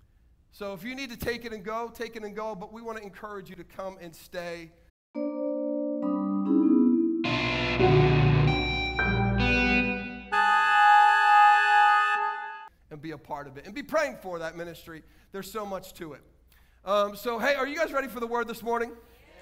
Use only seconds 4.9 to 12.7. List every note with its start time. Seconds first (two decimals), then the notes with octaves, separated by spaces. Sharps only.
5.15 A#3 D4 C5 D5
6.02 G3 C4 D4 B5 D#6
6.45 C4 C#4 D#4 E4 G#4 B5
6.63 B3 E4
7.25 B1 B2 D4 F4
7.80 A#2 D3 F#4 F#5
8.47 G5
8.99 A#1 G3 G6
9.40 B3
10.32 G#4 G#5 A5 F#6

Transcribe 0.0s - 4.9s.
So if you need to take it and go, take it and go, but we want to encourage you to come and stay